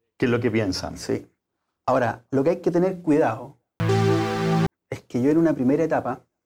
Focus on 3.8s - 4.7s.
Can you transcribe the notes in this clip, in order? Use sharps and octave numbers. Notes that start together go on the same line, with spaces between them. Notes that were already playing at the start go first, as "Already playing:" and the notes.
Already playing: A2 E3
G4